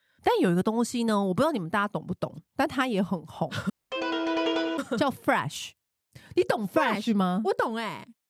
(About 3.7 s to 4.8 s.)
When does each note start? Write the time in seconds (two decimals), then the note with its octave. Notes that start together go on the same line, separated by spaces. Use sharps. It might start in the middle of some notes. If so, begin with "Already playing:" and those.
3.92 C5
3.97 E4 B4
4.12 A#4
4.27 B4
4.37 B4
4.46 A#4
4.56 B4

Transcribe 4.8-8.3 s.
叫 Fresh。你懂 Fresh 吗？我懂哎、欸，